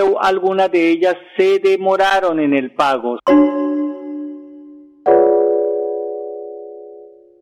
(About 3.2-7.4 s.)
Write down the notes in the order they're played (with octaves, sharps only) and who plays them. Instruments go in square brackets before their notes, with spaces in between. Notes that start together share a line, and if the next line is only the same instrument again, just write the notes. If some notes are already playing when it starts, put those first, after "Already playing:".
[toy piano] D4 F#4 C#5 C6
[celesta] F4 G#4 B4 C#5 D5 F#5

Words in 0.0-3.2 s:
algunas de ellas se demoraron en el pago.